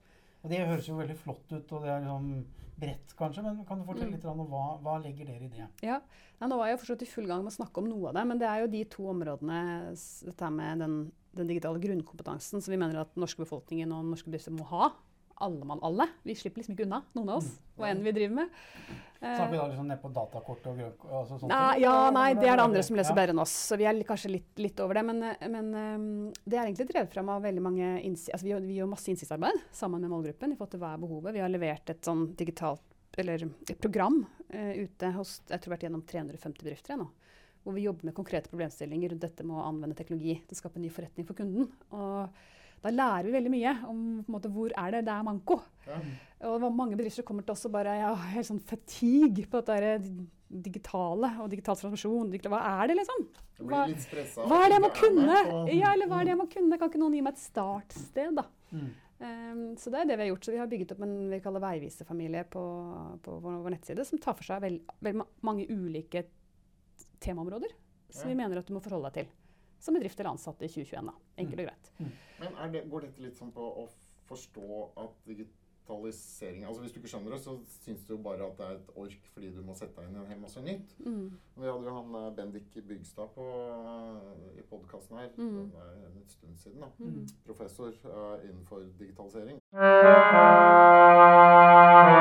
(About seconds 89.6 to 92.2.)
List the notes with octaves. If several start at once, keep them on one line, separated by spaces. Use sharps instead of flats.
G3
G#3
F3
E3